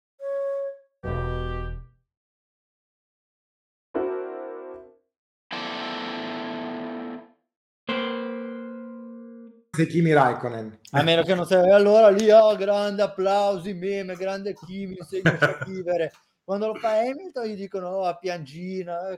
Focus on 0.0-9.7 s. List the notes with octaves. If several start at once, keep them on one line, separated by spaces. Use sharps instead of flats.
C#5
E1 B2 G4
C4 D4 E4 F#4 A#4
B3 E4 F4 A4 C5 D5
A#3 B4 C5